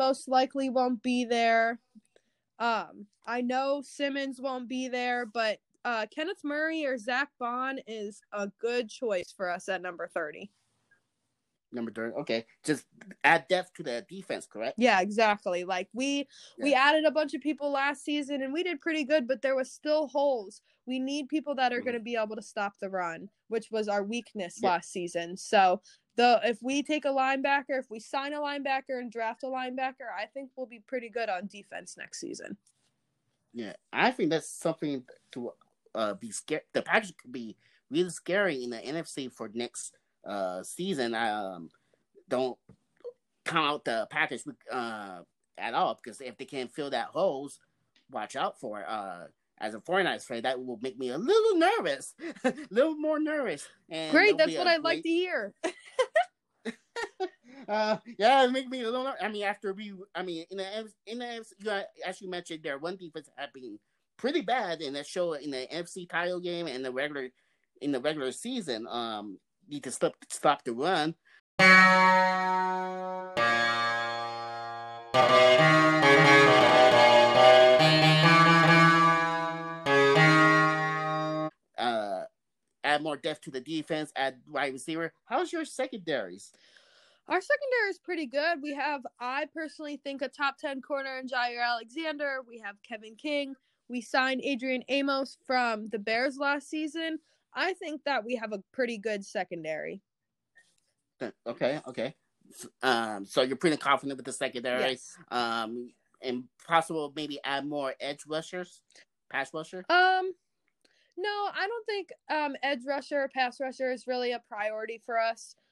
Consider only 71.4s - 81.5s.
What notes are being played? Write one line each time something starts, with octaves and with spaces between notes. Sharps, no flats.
F#3
A#2
B2
A#2
B2
D#3
C#3
D#3
C#3
B2
A#2
B2
A#2
B2
D#3
D#3
E3
E3
D#3
E3
C#3
D#3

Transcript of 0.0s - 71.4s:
most likely won't be there. Um, I know Simmons won't be there, but uh, Kenneth Murray or Zack Baun is a good choice for us at number 30. Number 30. Okay. Just add depth to the defense, correct? Yeah, exactly. Like we yeah. we added a bunch of people last season and we did pretty good, but there was still holes. We need people that are mm-hmm. going to be able to stop the run, which was our weakness yeah. last season. So, the if we take a linebacker, if we sign a linebacker and draft a linebacker, I think we'll be pretty good on defense next season. Yeah, I think that's something to uh, be scared. The Packers could be really scary in the NFC for next uh, season. I um, don't count out the Packers uh, at all because if they can't fill that holes, watch out for it. Uh, as a 49ers fan, that will make me a little nervous, a little more nervous. And great, that's what I'd great... like to hear. uh, yeah, it make me a little. I mean, after we, I mean, in the in the as you mentioned, there one defense had been pretty bad in that show in the NFC title game and the regular in the regular season. Um, need to stop stop the run.